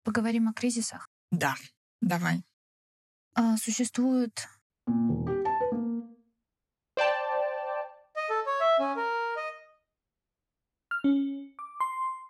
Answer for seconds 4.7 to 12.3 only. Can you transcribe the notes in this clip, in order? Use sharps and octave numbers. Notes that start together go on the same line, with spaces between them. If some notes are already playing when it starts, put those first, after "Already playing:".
A#2
E1
G4
A5
B4
A#3
C5 D5 G5 A5
D#5
A4
C#5
E5
C#4
A#4
D#5
F6
C#4
D6
C6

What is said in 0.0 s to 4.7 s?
Поговорим о кризисах. Да, давай. А, существует